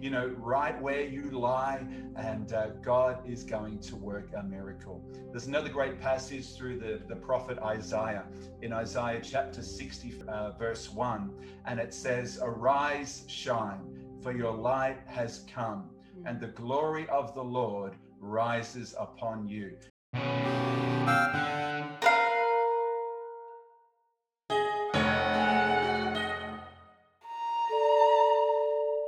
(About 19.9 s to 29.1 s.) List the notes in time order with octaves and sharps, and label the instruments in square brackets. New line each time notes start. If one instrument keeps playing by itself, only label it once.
[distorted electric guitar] B2 C#4
[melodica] G4
F5 G5 E6
[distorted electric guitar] D3 [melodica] F#5
[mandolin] A#4 B4 F5
[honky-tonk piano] G#4 [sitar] D#5
[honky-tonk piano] F1 [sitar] C#5 [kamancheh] F#5
[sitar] G#3 A3
F#4
D#5
[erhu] A#5
[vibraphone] A4 D5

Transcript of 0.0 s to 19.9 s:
you know, right where you lie, and uh, God is going to work a miracle. There's another great passage through the, the prophet Isaiah in Isaiah chapter 60, uh, verse 1, and it says, Arise, shine, for your light has come, and the glory of the Lord rises upon you.